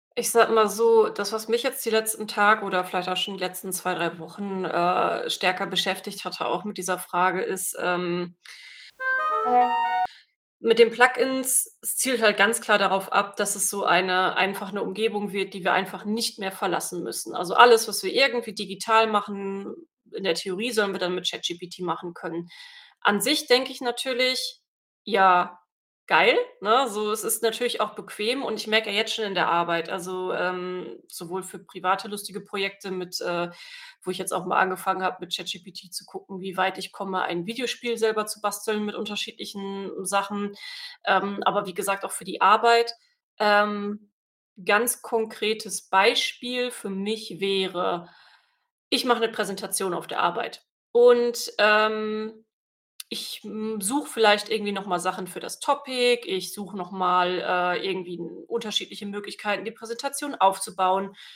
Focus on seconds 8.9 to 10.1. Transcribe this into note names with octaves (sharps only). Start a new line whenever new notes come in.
C5
D#5
A4
B3
A#5
F#5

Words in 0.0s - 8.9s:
Ich sage mal so, das, was mich jetzt die letzten Tage oder vielleicht auch schon die letzten 2, 3 Wochen, äh, stärker beschäftigt hatte, auch mit dieser Frage, ist, ähm,